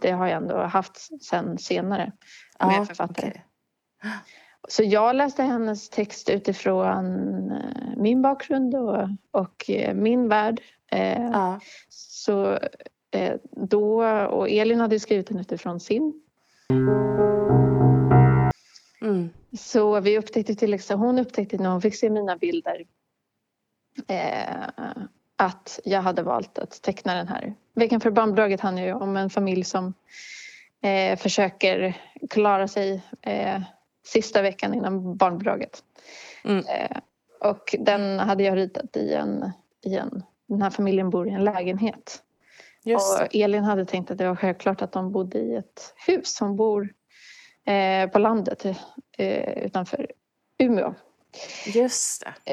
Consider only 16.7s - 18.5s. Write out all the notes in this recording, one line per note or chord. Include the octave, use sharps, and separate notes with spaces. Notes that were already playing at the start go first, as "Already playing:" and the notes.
Already playing: C3
G#3
G#3
C2
C2
C2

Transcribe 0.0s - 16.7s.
Det har jag ändå haft sen senare med ah, författare. Okay. Så jag läste hennes text utifrån eh, min bakgrund och, och eh, min värld. Ja. Så då, och Elin hade skrivit den utifrån sin.